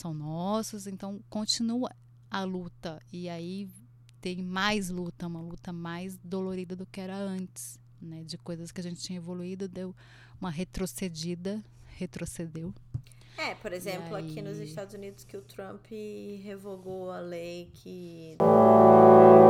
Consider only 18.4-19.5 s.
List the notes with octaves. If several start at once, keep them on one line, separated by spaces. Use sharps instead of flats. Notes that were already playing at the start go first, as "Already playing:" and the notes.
Already playing: A2 E3 G3
F#4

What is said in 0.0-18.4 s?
são nossos, então continua a luta. E aí tem mais luta, uma luta mais dolorida do que era antes, né? De coisas que a gente tinha evoluído, deu uma retrocedida, retrocedeu. É, por exemplo, aí... aqui nos Estados Unidos que o Trump revogou a lei que